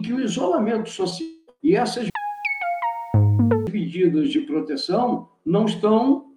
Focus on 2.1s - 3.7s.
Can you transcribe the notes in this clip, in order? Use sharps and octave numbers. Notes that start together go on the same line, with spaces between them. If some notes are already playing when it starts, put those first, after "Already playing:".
G#5
C#7
F5
A#5
G#2
A#3
A4